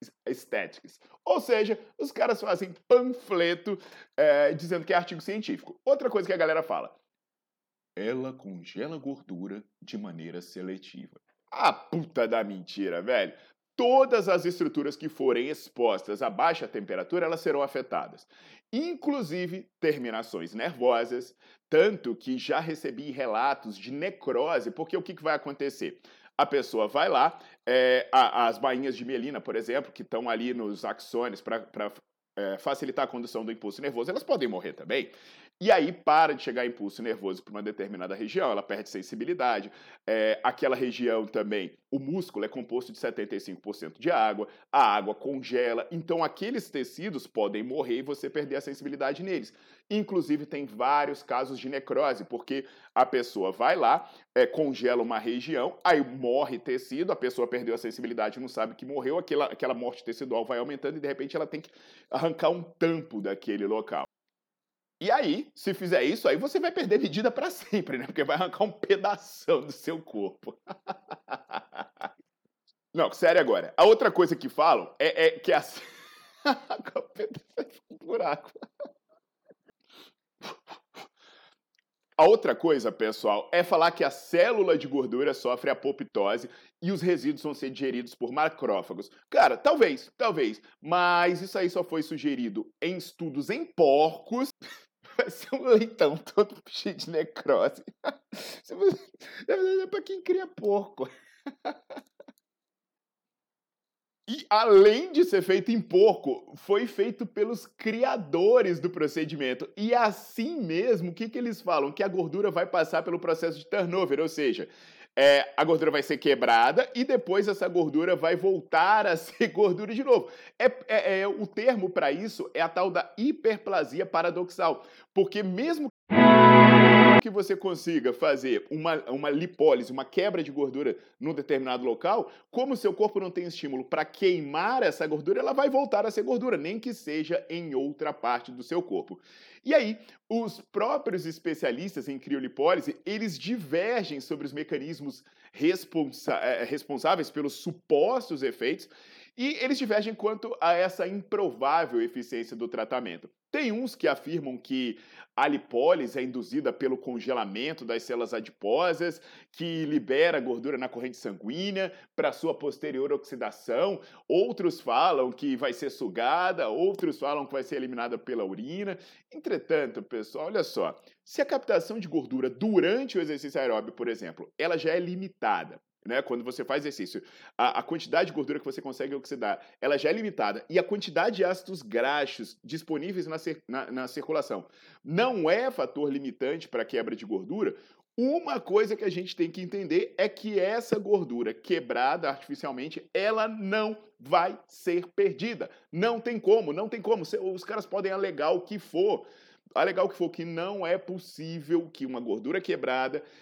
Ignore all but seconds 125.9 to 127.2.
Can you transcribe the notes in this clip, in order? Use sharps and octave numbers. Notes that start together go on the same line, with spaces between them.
B2 A3 E4 G#4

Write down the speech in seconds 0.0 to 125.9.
Aesthetics. Ou seja, os caras fazem panfleto é, dizendo que é artigo científico. Outra coisa que a galera fala. Ela congela gordura de maneira seletiva. A puta da mentira, velho todas as estruturas que forem expostas a baixa temperatura, elas serão afetadas. Inclusive terminações nervosas, tanto que já recebi relatos de necrose, porque o que, que vai acontecer? A pessoa vai lá, é, as bainhas de mielina, por exemplo, que estão ali nos axônios para é, facilitar a condução do impulso nervoso, elas podem morrer também. E aí para de chegar impulso nervoso para uma determinada região, ela perde sensibilidade. É, aquela região também, o músculo é composto de 75% de água, a água congela, então aqueles tecidos podem morrer e você perder a sensibilidade neles. Inclusive tem vários casos de necrose, porque a pessoa vai lá, é, congela uma região, aí morre tecido, a pessoa perdeu a sensibilidade, não sabe que morreu, aquela, aquela morte tecidual vai aumentando e de repente ela tem que arrancar um tampo daquele local. E aí, se fizer isso, aí você vai perder medida para sempre, né? Porque vai arrancar um pedaço do seu corpo. Não, sério agora. A outra coisa que falam é, é que a. buraco. A outra coisa, pessoal, é falar que a célula de gordura sofre apoptose e os resíduos vão ser digeridos por macrófagos. Cara, talvez, talvez, mas isso aí só foi sugerido em estudos em porcos Ser um leitão todo cheio de necrose. É pra quem cria porco. E além de ser feito em porco, foi feito pelos criadores do procedimento. E assim mesmo, o que, que eles falam? Que a gordura vai passar pelo processo de turnover, ou seja, é, a gordura vai ser quebrada e depois essa gordura vai voltar a ser gordura de novo. É, é, é o termo para isso é a tal da hiperplasia paradoxal, porque mesmo